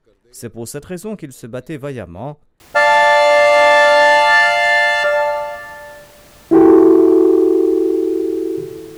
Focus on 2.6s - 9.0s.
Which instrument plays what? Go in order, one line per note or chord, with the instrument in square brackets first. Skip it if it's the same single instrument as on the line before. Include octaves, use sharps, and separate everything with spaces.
[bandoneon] D5 F5 A5 F6
[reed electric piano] E4 F#4 G4 A4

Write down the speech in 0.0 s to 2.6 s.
C'est pour cette raison qu'il se battait vaillamment.